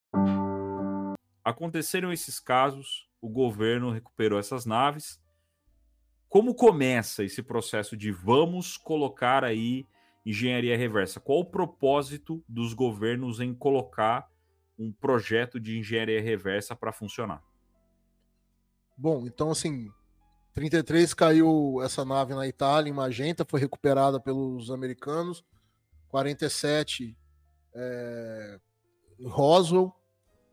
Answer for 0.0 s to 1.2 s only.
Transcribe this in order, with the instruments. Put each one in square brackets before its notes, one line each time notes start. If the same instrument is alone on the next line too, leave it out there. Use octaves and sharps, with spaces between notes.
[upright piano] G2 [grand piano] G3 D4 G4
[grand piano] G3 D4 G4